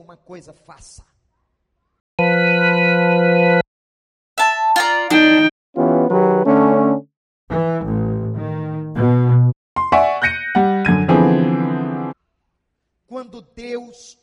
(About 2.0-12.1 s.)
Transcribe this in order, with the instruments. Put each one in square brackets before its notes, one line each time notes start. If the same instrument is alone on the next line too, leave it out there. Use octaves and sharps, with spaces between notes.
[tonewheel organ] F3 B4
[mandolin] E5 A5
F4 D5 A#5
[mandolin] D4 [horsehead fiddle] D#4 G5
[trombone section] E3 B3 C#4 F4 G4
D#3 F#3 G4 B4
D3 A3 C#4
[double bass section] E3
A1
D#3
B2
[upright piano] C6
D5 E5 F#5 G#5 C#6
F#6 G6 A#6 C#7 D#7
G3 F#5
F#2 D3 G#6 D#7
D3 E3 F3 B3 C4 G#4